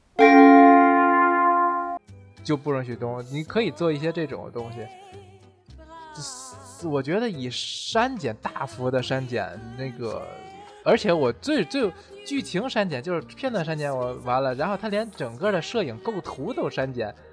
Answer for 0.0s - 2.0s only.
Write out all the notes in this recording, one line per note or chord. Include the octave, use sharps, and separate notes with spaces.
C#4 F4 A4 F5 G5 A#6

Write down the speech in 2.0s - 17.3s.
就不允许动，你可以做一些这种东西。我觉得以删减大幅的删减那个，而且我最最剧情删减就是片段删减我完了，然后他连整个的摄影构图都删减，